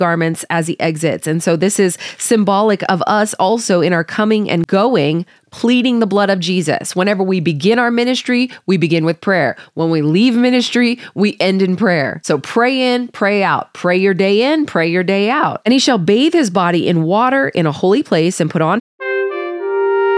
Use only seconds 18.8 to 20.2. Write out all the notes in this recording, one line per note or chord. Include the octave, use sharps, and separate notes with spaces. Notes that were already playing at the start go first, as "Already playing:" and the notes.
G4 C5
F4 D5
G4 A#4